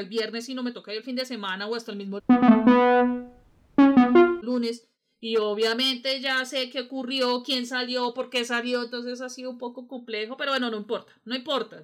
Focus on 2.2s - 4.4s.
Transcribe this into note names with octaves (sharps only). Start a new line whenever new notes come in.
B3
B3
A3
B3
C#4
B3
F4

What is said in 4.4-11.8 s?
lunes. Y obviamente ya sé qué ocurrió, quién salió, por qué salió, entonces ha sido un poco complejo, pero bueno, no importa, no importa.